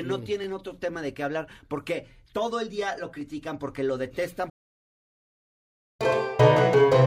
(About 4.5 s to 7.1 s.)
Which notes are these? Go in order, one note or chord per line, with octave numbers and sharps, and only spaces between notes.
A3 A4 C5
G4
B2 D3 D#4
E3 F#3
C#3
C3 E3 C4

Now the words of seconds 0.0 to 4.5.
no, no. tienen otro tema de qué hablar, porque todo el día lo critican, porque lo detestan,